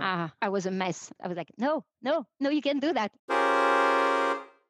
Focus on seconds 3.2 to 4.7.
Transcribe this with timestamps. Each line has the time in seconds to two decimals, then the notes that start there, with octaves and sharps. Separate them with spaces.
3.29 C#4 F4 G4 G#4 A#4 C5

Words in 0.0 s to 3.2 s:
Ah, I was a mess. I was like, no, no, no, you can't do that.